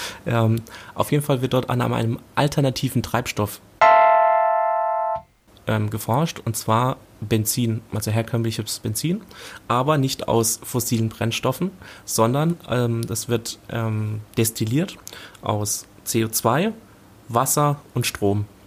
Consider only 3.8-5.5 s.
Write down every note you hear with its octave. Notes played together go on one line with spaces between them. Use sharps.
E5 F5 A5 C6